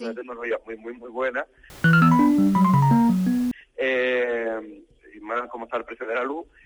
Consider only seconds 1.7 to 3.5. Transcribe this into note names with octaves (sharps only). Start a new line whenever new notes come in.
E3 F#6
F6
B3 E6
B5
D4
G3
F#3 B5
C6
C#3 B5
A#5
A#3
F#3
B3